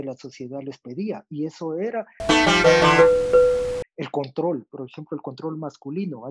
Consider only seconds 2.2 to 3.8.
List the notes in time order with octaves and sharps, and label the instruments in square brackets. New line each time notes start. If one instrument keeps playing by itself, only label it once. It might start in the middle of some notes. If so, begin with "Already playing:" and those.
Already playing: [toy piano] E5
[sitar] A3 B3 [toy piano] D#4
[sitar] F3 G3
[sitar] D#3 F3 [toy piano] B4
[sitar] D3 E3
[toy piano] B4
B4